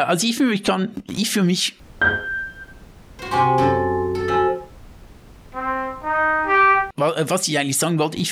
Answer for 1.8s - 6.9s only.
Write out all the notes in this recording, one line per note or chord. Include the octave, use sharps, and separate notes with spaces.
G6
F#4 C5
C3 F#4 G4 G#5 C6
F#2 A4
A4
F3 F#4 G#5 E6
C4
D#4
G4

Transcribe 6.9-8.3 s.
was ich eigentlich sagen wollte, ich